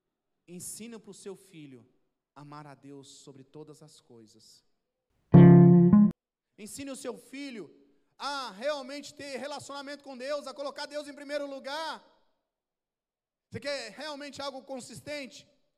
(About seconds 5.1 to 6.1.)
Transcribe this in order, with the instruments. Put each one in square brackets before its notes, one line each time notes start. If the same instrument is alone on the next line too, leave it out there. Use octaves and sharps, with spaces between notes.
[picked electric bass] C#3 [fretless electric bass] F3
[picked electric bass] G#3